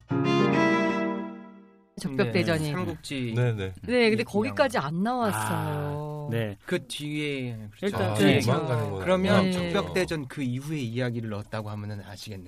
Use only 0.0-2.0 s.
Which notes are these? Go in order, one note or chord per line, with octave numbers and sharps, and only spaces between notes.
C#3 F3
F3 G#3 F4
G3 A#3
E4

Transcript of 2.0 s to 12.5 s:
적벽대전이. 네, 네, 삼국지 네, 네. 근데 이- 거기까지 안 나왔어요. 아, 네. 그 뒤에 그렇죠. 일단 아, 네. 도망가는구나. 그러면 네. 적벽대전 그 이후의 이야기를 넣었다고 하면은 아시겠네요.